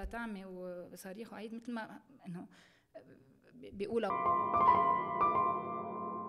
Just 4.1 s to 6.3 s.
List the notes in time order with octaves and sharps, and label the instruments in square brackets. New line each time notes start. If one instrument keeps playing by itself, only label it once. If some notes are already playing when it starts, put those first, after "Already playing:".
Already playing: [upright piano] B5 C6 D6
C6
D6
C6
B5
C6
D6
C6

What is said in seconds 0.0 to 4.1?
طعمة وصريخ وعيد مثل ما إنه بيقولها